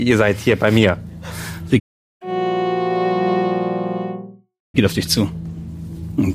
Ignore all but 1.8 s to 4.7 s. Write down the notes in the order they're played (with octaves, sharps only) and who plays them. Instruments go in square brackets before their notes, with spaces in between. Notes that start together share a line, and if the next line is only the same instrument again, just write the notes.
[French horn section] A#2 F3 G3 [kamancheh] F#4